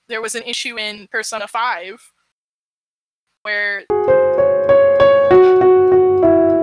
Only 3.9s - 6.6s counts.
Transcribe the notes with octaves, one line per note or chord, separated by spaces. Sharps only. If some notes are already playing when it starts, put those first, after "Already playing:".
Already playing: F#4 G#4
C5
C#5
C#5
C#5
F#4
F#4
F#4
E4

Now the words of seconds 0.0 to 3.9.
there was an issue in Persona Five where